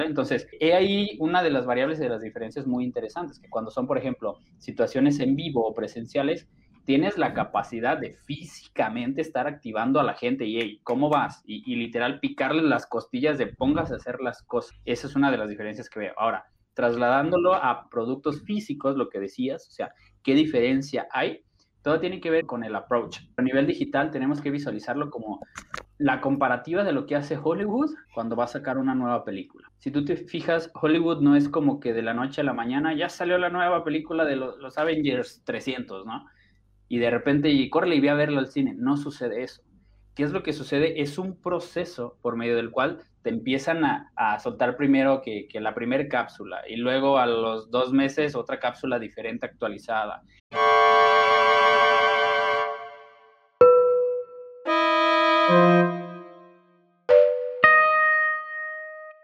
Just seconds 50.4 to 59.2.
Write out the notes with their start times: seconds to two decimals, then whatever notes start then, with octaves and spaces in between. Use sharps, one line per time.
50.54 A4 D5 F5 G5 B5 C#6
53.61 B4
54.67 E4 D#5
55.48 F3 C5
57.09 B4 D5
57.64 D#5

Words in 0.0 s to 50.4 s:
Entonces, he ahí una de las variables de las diferencias muy interesantes, que cuando son, por ejemplo, situaciones en vivo o presenciales, tienes la capacidad de físicamente estar activando a la gente y, hey, ¿cómo vas? Y, y literal picarle las costillas de pongas a hacer las cosas. Esa es una de las diferencias que veo. Ahora, trasladándolo a productos físicos, lo que decías, o sea, ¿qué diferencia hay? Todo tiene que ver con el approach. A nivel digital tenemos que visualizarlo como la comparativa de lo que hace Hollywood cuando va a sacar una nueva película. Si tú te fijas, Hollywood no es como que de la noche a la mañana ya salió la nueva película de los, Avengers 300, ¿no? Y de repente, y corre y ve a verlo al cine. No sucede eso. ¿Qué es lo que sucede? Es un proceso por medio del cual te empiezan a, soltar primero que, la primera cápsula y luego a los dos meses otra cápsula diferente actualizada.